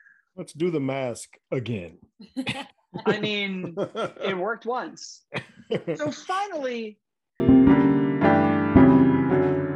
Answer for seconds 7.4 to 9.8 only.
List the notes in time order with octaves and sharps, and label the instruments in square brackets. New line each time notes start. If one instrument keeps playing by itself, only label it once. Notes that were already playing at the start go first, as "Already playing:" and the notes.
Already playing: [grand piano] C3 F3 A#3
[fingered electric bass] C4
[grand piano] D3 G3 A#3 [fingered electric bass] C#4
[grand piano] G2 E3 A3 D4 G4
[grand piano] F#2 C#3 E3 G3 [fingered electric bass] C4
[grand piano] F#2 D3 F#3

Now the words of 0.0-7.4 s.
Let's do the mask again. I mean, it worked once. So finally,